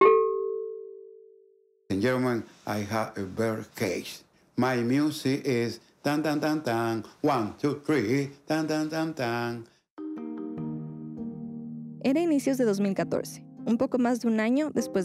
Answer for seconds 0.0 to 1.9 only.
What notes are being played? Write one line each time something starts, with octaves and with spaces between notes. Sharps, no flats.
G4 A4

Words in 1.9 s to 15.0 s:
and gentlemen, I have a bear case. My music is tan tan tan tan, one, two, three, tan tan tan tan. Era inicios de 2014, un poco más de un año después